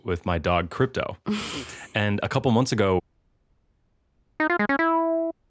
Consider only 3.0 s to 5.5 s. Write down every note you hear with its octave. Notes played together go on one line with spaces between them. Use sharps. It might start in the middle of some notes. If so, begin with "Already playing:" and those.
D#4
F4
G#3
C#4
E4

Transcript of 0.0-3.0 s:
with my dog, Crypto. and a couple months ago,